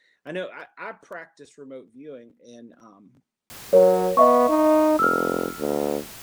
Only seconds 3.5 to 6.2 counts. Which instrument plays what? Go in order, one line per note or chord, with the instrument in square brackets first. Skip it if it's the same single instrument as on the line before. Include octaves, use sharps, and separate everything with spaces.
[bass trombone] F#3 [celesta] A#4 C#5
[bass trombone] B3 [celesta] D#5 E5 C#6
[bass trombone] D#4
[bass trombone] F1 [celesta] E6 F6
[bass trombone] D2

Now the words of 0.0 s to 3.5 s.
I know I, I practice remote viewing and um